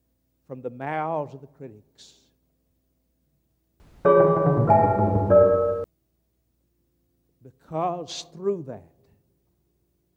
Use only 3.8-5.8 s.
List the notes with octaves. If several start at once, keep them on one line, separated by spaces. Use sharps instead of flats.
F3 F4 G#4 C#5
E3
E3
D3
A#2
G#2 B4 E5 G#5
G2
G#2
F#2
G2
F#2 G4 A#4 D5